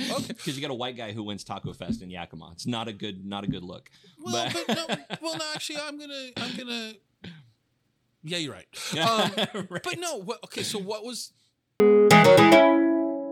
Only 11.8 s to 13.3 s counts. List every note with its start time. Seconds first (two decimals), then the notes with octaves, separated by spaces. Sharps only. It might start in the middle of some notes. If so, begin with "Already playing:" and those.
Already playing: G#3 B3
12.11 E3 G#3
12.24 D#3 F#3
12.37 E3 G#3
12.52 C#4 E4